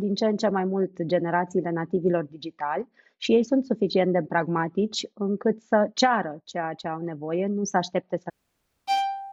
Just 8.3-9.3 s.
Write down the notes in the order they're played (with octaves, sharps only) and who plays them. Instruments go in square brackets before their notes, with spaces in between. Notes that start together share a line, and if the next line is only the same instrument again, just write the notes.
[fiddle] G5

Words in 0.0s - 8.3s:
din ce în ce mai mult generațiile nativilor digitali și ei sunt suficient de pragmatici încât să ceară ceea ce au nevoie, nu să aștepte să